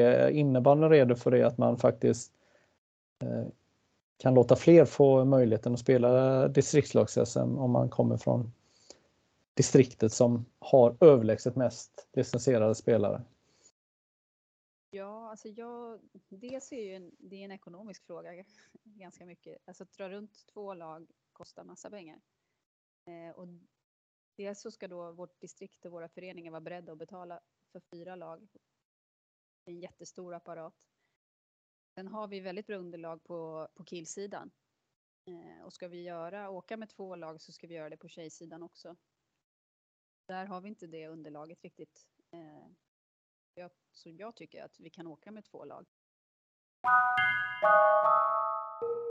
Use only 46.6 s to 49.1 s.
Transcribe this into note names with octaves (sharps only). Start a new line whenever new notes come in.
F#5 B5 D#6 F#6
F#6 G#6 C7 F7 G7
D#5 E5 G#5 C#6 D#6 F#6
E5 A5 C#6 D#6 E6
A#4